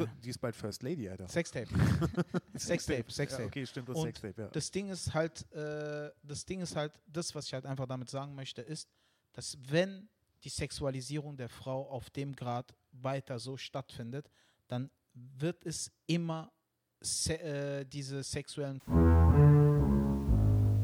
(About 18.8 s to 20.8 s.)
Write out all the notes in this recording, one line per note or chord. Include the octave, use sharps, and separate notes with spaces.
E2
D3
C#2
G#1